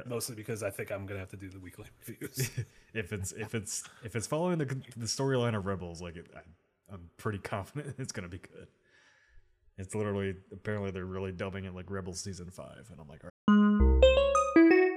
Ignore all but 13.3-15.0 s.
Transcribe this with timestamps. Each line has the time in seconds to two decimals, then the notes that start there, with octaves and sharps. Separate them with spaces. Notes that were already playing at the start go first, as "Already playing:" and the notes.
13.48 G#3
13.80 C2
14.03 C5
14.17 C#5
14.35 D#6
14.56 E4
14.71 F#4